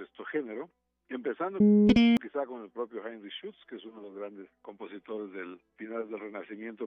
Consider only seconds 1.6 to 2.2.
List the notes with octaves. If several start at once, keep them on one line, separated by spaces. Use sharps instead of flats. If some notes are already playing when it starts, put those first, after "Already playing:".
Already playing: G#3
B3
A#3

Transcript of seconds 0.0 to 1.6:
de este género empezando